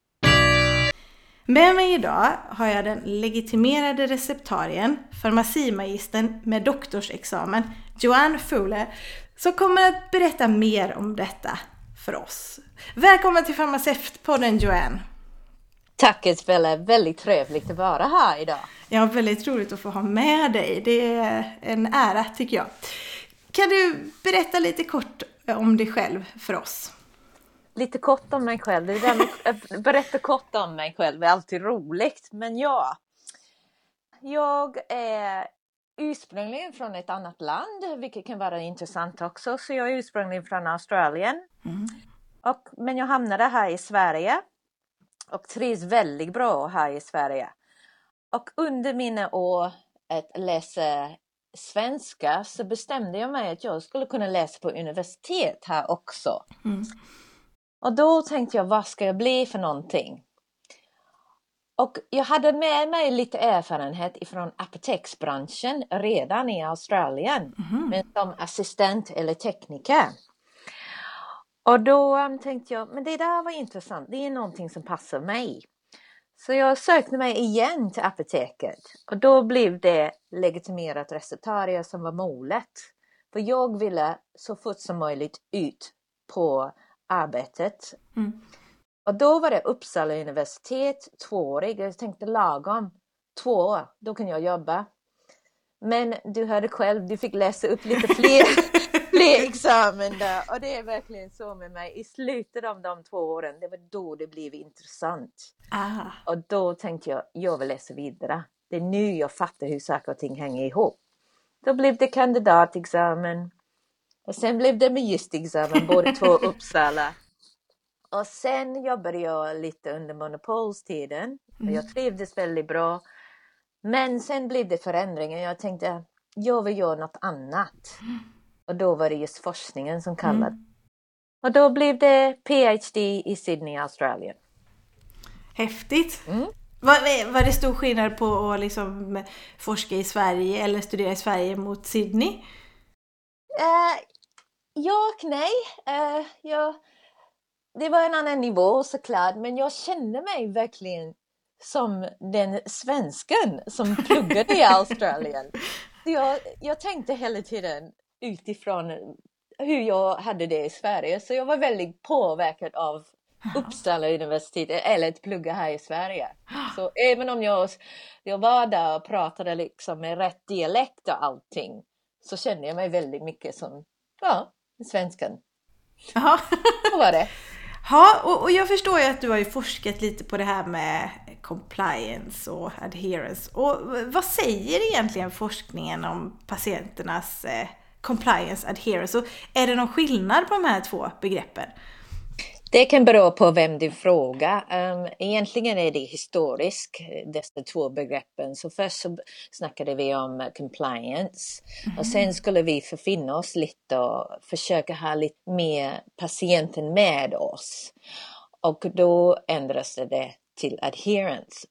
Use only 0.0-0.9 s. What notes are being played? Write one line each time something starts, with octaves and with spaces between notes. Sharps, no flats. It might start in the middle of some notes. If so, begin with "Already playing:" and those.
B1 D5 G#6 B6 F7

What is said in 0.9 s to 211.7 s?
Med mig idag har jag den legitimerade receptarien, farmacimagistern med doktorsexamen, Joanne Fuller, som kommer att berätta mer om detta för oss. Välkommen till Farmaceutpodden Joanne! Tack Isabella, väldigt trevligt att vara här idag. Ja, väldigt roligt att få ha med dig. Det är en ära tycker jag. Kan du berätta lite kort om dig själv för oss? Lite kort om mig själv. Det där med att berätta kort om mig själv är alltid roligt. Men ja, jag är ursprungligen från ett annat land, vilket kan vara intressant också. Så jag är ursprungligen från Australien. Mm. Och, men jag hamnade här i Sverige och trivs väldigt bra här i Sverige. Och under mina år att läsa svenska så bestämde jag mig att jag skulle kunna läsa på universitet här också. Mm. Och då tänkte jag, vad ska jag bli för någonting? Och jag hade med mig lite erfarenhet ifrån apoteksbranschen redan i Australien, mm. men som assistent eller tekniker. Och då um, tänkte jag, men det där var intressant, det är någonting som passar mig. Så jag sökte mig igen till apoteket och då blev det legitimerat receptarie som var målet. För jag ville så fort som möjligt ut på arbetet. Mm. Och då var det Uppsala universitet, tvåårig. Jag tänkte lagom två år, då kan jag jobba. Men du hörde själv, du fick läsa upp lite fler, fler examen där. Och det är verkligen så med mig. I slutet av de två åren, det var då det blev intressant. Aha. Och då tänkte jag, jag vill läsa vidare. Det är nu jag fattar hur saker och ting hänger ihop. Då blev det kandidatexamen. Och sen blev det magistexamen, båda två Uppsala. Och sen jobbade jag lite under monopolstiden. Mm. Jag trivdes väldigt bra. Men sen blev det förändringar. Jag tänkte, jag vill göra något annat. Och då var det just forskningen som kallade. Mm. Och då blev det PhD i Sydney, Australien. Häftigt! Mm. Var, var det stor skillnad på att liksom forska i Sverige eller studera i Sverige mot Sydney? Uh, ja och nej. Uh, jag, det var en annan nivå såklart, men jag kände mig verkligen som den svensken som pluggade i Australien. Jag, jag tänkte hela tiden utifrån hur jag hade det i Sverige, så jag var väldigt påverkad av Uppsala universitet eller att plugga här i Sverige. Så även om jag, jag var där och pratade liksom med rätt dialekt och allting så kände jag mig väldigt mycket som, ja, svensken. Ja. Så var det. Ja, och, och, jag förstår ju att du har ju forskat lite på det här med compliance och adherence. Och vad säger egentligen forskningen om patienternas eh, compliance adherence? Och är det någon skillnad på de här två begreppen? Det kan bero på vem du frågar. Um, egentligen är det historiskt, dessa två begreppen. Så först så snackade vi om compliance och sen skulle vi förfinna oss lite och försöka ha lite mer patienten med oss. Och då ändrades det till adherence.